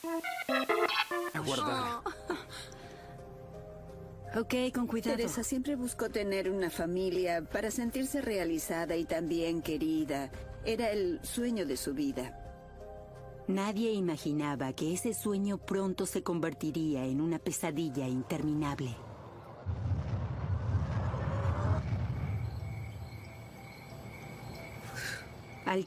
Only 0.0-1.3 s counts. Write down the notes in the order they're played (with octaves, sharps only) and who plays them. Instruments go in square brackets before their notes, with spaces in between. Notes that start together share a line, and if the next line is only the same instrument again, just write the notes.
[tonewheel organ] E4
F5 F#5
C4 C#5 D#5 E5 E6
F4 G#4 A4 E5 F5
G#5 A5 C6 C#6 E6 F#6
F4 D5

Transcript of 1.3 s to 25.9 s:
a guardar. Ok, con cuidado. Teresa siempre buscó tener una familia para sentirse realizada y también querida. Era el sueño de su vida. Nadie imaginaba que ese sueño pronto se convertiría en una pesadilla interminable. Al